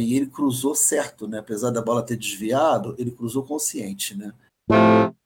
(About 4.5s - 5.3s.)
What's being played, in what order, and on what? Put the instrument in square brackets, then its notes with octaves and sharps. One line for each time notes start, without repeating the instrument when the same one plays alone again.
[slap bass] A2 [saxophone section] C3 F3 A3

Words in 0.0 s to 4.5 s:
E ele cruzou certo, né? Apesar da bola ter desviado, ele cruzou consciente, né?